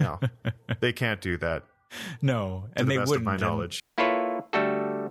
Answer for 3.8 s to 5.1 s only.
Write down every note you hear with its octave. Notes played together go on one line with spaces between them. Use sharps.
A#3 E4 F4 A4 B4 C#5
D3 G3 A3 F#4 A4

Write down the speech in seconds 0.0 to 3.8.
No. they can't do that. No, and the they wouldn't, my and- knowledge.